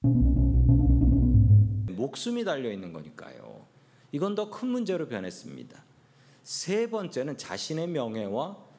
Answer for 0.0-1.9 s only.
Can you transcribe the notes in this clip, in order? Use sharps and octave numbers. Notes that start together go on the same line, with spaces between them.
B2 C#4
B3
B1 C#4
B1 C#4
B1
B2 C#4
D4
B1 C#4
B1 D4
B3
B1 C#4
B3
G#2
G#2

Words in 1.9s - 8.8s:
목숨이 달려 있는 거니까요. 이건 더큰 문제로 변했습니다. 세 번째는 자신의 명예와